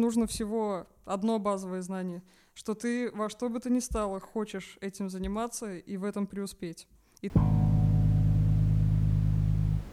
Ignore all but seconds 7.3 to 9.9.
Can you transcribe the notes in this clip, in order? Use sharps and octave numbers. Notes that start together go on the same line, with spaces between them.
G#1 B2 D3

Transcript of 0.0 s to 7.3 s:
нужно всего одно базовое знание, что ты во что бы то ни стало хочешь этим заниматься и в этом преуспеть. И